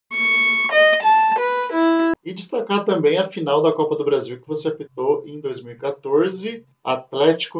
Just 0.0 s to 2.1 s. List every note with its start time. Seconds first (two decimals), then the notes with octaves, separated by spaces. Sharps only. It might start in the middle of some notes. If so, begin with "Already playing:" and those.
0.13 C#6
0.72 D#5
1.03 A5
1.39 B4
1.73 E4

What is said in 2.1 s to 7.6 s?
E destacar também a final da Copa do Brasil que você apitou em 2014, Atlético